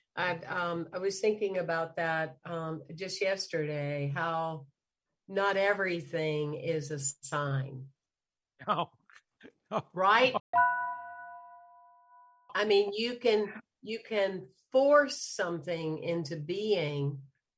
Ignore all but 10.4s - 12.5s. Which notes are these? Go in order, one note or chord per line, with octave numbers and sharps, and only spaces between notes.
F5 B5 F#6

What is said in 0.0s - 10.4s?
I, um, I was thinking about that um, just yesterday, how not everything is a sign. Oh. Right?